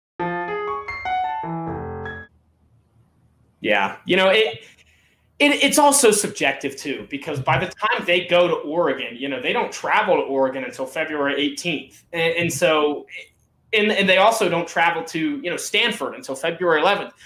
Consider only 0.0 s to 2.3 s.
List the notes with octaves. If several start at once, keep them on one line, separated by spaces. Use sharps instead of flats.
F3
G#4
C#6
C7
F#5
A5
E3
F1
G#6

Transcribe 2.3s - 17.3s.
Yeah, you know it, it. It's also subjective too because by the time they go to Oregon, you know they don't travel to Oregon until February 18th, and, and so. And, and they also don't travel to you know Stanford until February 11th.